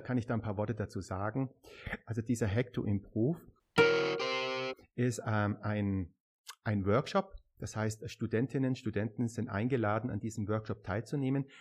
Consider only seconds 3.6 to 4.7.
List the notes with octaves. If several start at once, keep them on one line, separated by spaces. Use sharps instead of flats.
E4 F#4 A#4 C#5
G4 C5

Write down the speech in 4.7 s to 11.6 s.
ist ähm, ein, ein Workshop. Das heißt, Studentinnen, Studenten sind eingeladen, an diesem Workshop teilzunehmen.